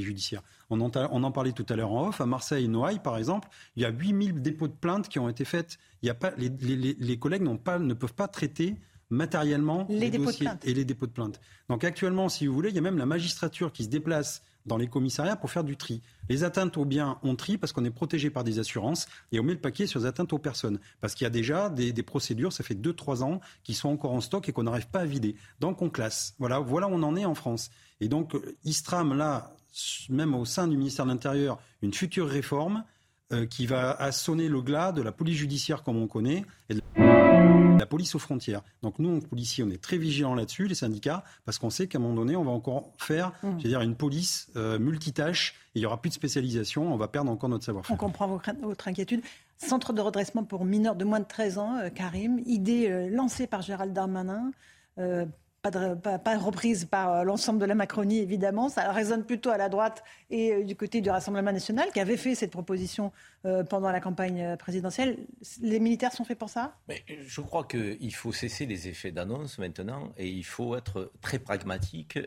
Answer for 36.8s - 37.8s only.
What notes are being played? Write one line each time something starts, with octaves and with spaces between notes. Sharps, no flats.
A#2 C#4 E4
F3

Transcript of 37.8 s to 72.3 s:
la police aux frontières. Donc nous, policiers, on est très vigilants là-dessus, les syndicats, parce qu'on sait qu'à un moment donné, on va encore faire, mmh. dire, une police euh, multitâche et il y aura plus de spécialisation, on va perdre encore notre savoir-faire. On comprend votre inquiétude. Centre de redressement pour mineurs de moins de 13 ans, euh, Karim, idée lancée par Gérald Darmanin pas, reprise par euh, l'ensemble de la Macronie, évidemment. Ça résonne plutôt à la droite et euh, du côté du Rassemblement national, qui avait fait cette proposition euh, pendant la campagne présidentielle. Les militaires sont faits pour ça? Je crois qu'il faut cesser les effets d'annonce maintenant et il faut être très pragmatique